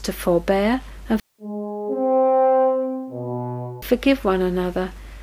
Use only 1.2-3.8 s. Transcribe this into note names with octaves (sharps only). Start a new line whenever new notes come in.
G#3
C4
B2